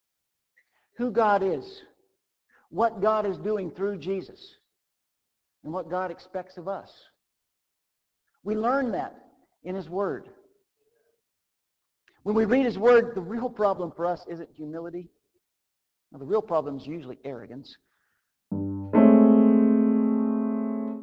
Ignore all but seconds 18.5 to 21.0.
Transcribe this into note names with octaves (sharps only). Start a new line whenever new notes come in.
G2
G#3 A3 C4 C#5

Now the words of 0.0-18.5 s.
Who God is, what God is doing through Jesus, and what God expects of us. We learn that in his word. When we read his word, the real problem for us isn't humility. Now, the real problem is usually arrogance.